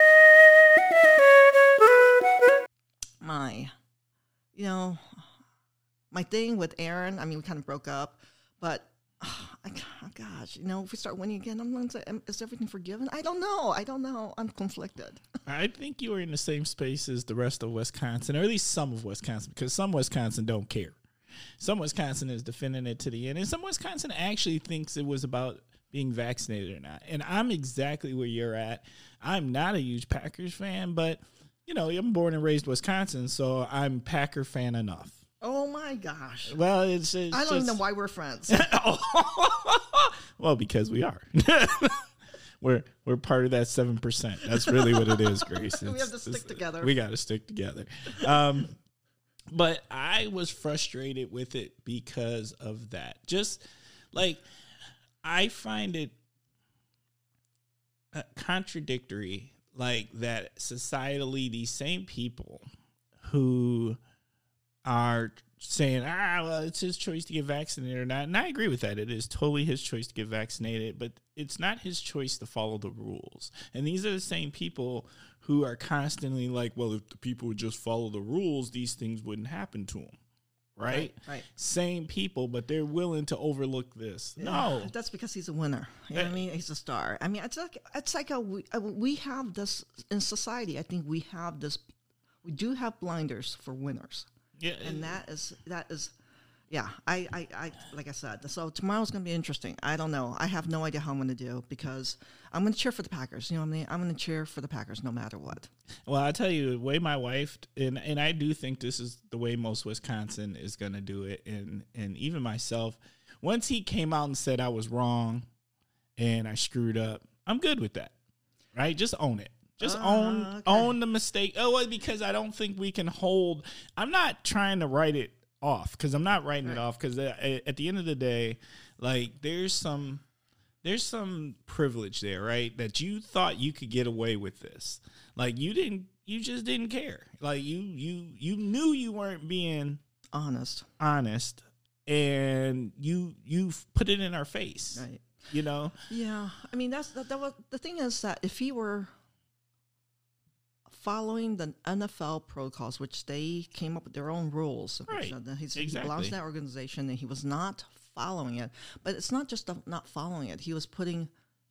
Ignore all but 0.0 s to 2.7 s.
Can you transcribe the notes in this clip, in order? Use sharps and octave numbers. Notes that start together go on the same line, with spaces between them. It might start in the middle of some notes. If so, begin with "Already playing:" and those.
Already playing: D#5
F#5
E5
D#5
C#5
C#5
A4
B4
F#5
B4
C#5